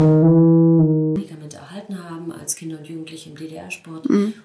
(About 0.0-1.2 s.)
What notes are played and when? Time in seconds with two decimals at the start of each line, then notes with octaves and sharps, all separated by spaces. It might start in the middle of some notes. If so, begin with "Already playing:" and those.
Already playing: D#3
0.22 E3
0.79 D#3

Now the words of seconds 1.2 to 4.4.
Medikamente erhalten haben als Kinder und Jugendliche im DDR-Sport mhm.